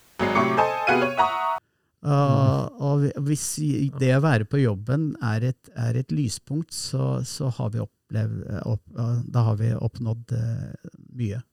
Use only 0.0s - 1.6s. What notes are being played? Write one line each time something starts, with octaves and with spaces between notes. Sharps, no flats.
G#1 F#3 G#3 C7
A2 C3 F#3 C#6 D6 C#7
A4 C5 D#5 G#5 A5
C3 B3 F#4 G#4 F5 D#7
C#5
E5 F#5 A#5 C#6 D#6